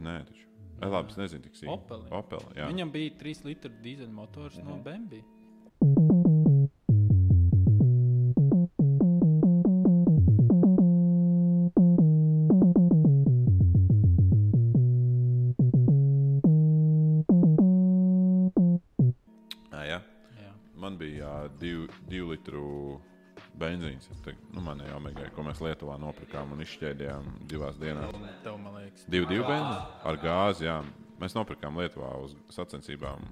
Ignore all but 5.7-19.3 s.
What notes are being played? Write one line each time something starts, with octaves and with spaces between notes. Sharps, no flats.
C#3
D#3
F3
D#3
C#3
G#2
F#2
F2
F#2
G#2
B2
C#3
F3
C#3
F3
D#3
F3
F#3
F3
D#3
F2
G#2
A#2
F3
F#3
F3
F3
D#3
F#3
F3
F3
D#3
C#3
B2
F#2
F2
F#2
G#2
F2
F#2
G#2
A#2
B2
B2
B2
C#3
D#3
F3
D#3
F#3
F3
B2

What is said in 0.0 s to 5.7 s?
Nē, taču. Es labi, es nezinu, cik sīk. Opeli. Opeli, jā. Viņam bija 3 litru dīzeļu motors no bēnbija.